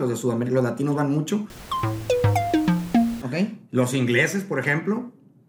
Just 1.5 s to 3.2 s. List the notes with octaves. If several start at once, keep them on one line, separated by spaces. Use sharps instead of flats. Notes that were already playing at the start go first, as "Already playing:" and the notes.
C6
A2
B4
G#2
F5
D#4
F3
A#3